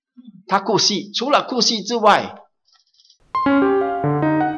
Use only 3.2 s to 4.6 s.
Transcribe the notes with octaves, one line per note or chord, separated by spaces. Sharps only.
C6
C#4
G4
F5
D3
D#4
F#5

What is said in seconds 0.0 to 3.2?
她哭泣，除了哭泣之外，